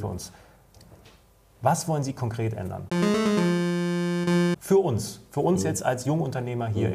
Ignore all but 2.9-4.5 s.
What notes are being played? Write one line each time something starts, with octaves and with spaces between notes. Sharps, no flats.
F3
G#3
A3
G#3
F3
F3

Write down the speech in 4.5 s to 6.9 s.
Für uns, für uns mhm. jetzt als Jungunternehmer hier mhm.